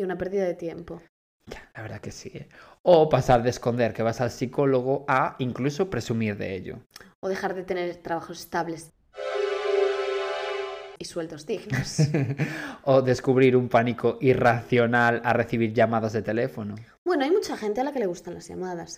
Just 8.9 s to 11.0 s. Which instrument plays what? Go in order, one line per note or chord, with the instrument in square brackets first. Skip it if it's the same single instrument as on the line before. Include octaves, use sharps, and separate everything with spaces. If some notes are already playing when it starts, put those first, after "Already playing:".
[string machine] G4 G#4 C5 D5 E5 F#5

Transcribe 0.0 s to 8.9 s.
una pérdida de tiempo. La verdad que sí. ¿eh? O pasar de esconder que vas al psicólogo a incluso presumir de ello. O dejar de tener trabajos estables